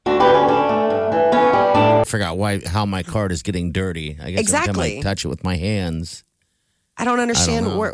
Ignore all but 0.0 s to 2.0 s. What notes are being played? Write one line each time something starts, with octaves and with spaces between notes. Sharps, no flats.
D2 D4 F#4
G4 B4
D3
C#4
C#4 D4
A3
G2
E3
B3 C#4
G3
A2 D4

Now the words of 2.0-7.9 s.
figure out why how my card is getting dirty. I guess every time Exactly. I touch it with my hands. I don't understand know. where,